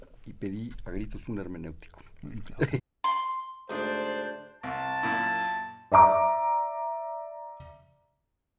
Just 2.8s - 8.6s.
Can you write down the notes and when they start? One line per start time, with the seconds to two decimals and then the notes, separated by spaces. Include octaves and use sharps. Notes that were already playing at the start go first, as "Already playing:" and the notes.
3.04 C6
3.70 D2 G#2 D4 C5 D#5 G6
4.63 C2 A5
5.03 F#2 A#2 E4
5.92 D5 E5 A#5 D6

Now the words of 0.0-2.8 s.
y pedí a gritos un hermenéutico.